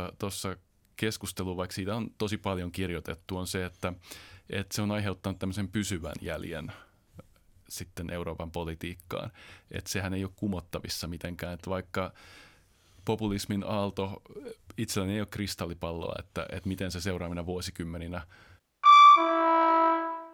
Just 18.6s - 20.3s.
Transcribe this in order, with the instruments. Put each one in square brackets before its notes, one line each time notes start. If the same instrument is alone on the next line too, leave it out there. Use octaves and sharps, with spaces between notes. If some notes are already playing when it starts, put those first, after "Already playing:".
[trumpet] D6
E4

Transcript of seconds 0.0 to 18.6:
tuossa keskustelu, vaikka siitä on tosi paljon kirjoitettu, on se, että, että se on aiheuttanut tämmöisen pysyvän jäljen sitten Euroopan politiikkaan. Että sehän ei ole kumottavissa mitenkään, että vaikka populismin aalto, itselläni ei ole kristallipalloa, että, että miten se seuraavina vuosikymmeninä,